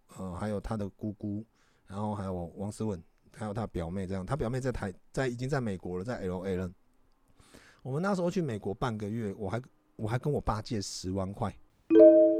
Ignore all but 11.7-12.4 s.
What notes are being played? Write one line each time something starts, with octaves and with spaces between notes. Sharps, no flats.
E4 A4 D#5